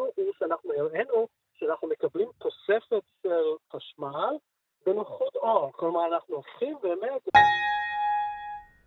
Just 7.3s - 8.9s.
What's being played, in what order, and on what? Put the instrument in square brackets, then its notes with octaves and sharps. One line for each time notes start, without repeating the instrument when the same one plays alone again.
[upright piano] G#5 A#6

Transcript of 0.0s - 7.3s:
הוא שאנחנו הראינו שאנחנו מקבלים תוספת של חשמל בנוחות אור. כלומר, אנחנו הופכים באמת